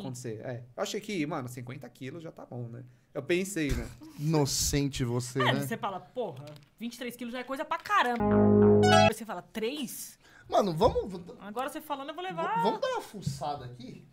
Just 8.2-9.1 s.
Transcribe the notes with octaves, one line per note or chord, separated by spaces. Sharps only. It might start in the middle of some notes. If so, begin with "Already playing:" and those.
Already playing: G#1 G#3
G#1
G#1
F#5
E5 G#5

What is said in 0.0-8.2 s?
acontecer. É. Eu achei que, mano, 50 quilos já tá bom, né? Eu pensei, né? Inocente você, É, né? você fala, porra, 23 quilos já é coisa pra caramba.